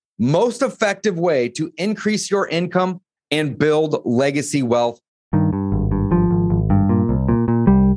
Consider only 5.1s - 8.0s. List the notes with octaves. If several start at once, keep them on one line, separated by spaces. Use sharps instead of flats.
G2 D#3
G2
G#1
G2
G#1 F3
G#1
G#1
G2
A#2
C2
A#2
A#2
C2 G3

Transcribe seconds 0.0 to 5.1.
most effective way to increase your income and build legacy wealth